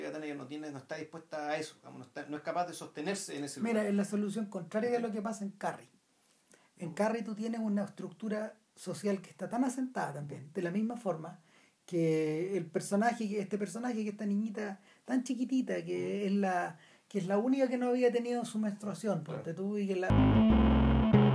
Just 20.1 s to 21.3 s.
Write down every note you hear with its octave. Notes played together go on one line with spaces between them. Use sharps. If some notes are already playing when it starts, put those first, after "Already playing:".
Already playing: G#1 G#2
C4
A3
C2 C3
C3 G#3